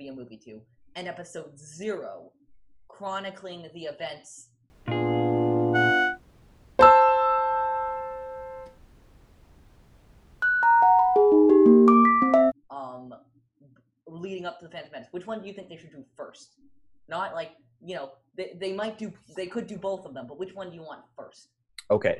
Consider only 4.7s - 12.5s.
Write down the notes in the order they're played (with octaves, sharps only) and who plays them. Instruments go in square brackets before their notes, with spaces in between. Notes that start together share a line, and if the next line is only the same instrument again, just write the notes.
[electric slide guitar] A#2 G#4 [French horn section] B3 D4 F4
[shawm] F#5
[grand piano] C5 A5 E6
[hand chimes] F#6
A#5
F#5
B5
G#4
D#4
G4
A#3
D6
B6
C4
E5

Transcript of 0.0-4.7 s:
be a movie too. An episode 0 chronicling the events